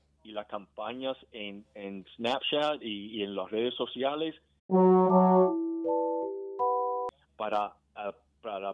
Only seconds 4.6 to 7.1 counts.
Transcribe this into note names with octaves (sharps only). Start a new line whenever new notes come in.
F#3 F#4
F#3 C#5 E5 A5 D6
E4
B4 D5 A5
G4
B4 F#5 B5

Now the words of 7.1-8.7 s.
para para